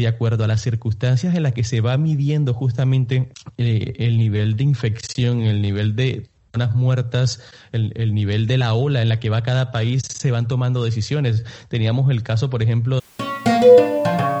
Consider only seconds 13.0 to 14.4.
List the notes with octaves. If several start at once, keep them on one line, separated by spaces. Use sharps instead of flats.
C#4
A#3
B4
D4
F3
C#3